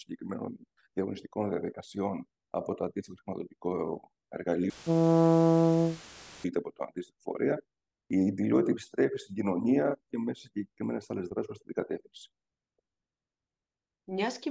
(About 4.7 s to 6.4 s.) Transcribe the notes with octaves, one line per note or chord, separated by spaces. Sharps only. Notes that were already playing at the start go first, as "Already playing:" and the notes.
E3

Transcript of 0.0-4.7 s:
συγκεκριμένων διαγωνιστικών διαδικασιών από το αντίστοιχο χρηματοδοτικό εργαλείο